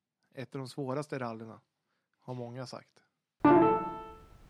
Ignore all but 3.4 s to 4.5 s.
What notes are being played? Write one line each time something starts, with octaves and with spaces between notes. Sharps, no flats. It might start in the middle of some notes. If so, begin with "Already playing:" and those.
D4
F4
E4
A4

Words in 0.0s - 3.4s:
ett av de svåraste rallyna. Har många sagt.